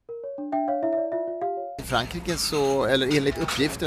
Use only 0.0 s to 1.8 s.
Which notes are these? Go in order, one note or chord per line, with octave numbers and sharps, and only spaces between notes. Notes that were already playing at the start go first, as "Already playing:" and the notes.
A#4
C#5
D4
D4 E5 G5
C#5 F5
E4 E5
E5
D5
F4 E5
F4
G4 F5
C#5